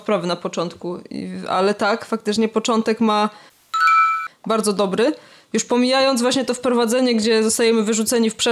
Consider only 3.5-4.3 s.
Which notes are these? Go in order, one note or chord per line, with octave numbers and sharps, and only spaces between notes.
E6
F#6
D7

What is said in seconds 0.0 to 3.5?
sprawy na początku. I, ale tak, faktycznie początek ma